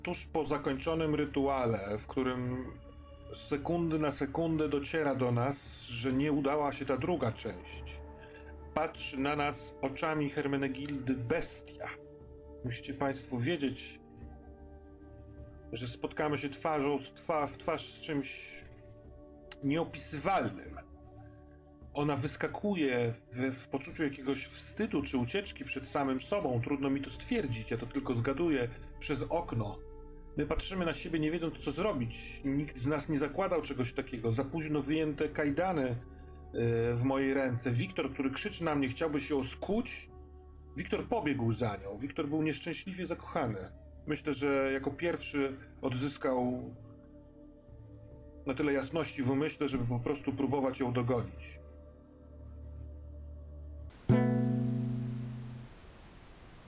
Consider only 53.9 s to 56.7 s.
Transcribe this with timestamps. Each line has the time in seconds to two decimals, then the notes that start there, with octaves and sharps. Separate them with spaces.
54.09 B2 A3 B3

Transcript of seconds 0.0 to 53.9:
tuż po zakończonym rytuale, w którym z sekundy na sekundę dociera do nas, że nie udała się ta druga część. Patrzy na nas oczami Hermenegildy bestia. Musicie Państwo wiedzieć, że spotkamy się twarzą w twarz z czymś nieopisywalnym. Ona wyskakuje w, w poczuciu jakiegoś wstydu czy ucieczki przed samym sobą. Trudno mi to stwierdzić, ja to tylko zgaduję przez okno. My patrzymy na siebie, nie wiedząc co zrobić. Nikt z nas nie zakładał czegoś takiego. Za późno wyjęte kajdany e, w mojej ręce. Wiktor, który krzyczy na mnie, chciałby się skuć. Wiktor pobiegł za nią. Wiktor był nieszczęśliwie zakochany. Myślę, że jako pierwszy odzyskał na tyle jasności w umyśle, żeby po prostu próbować ją dogonić.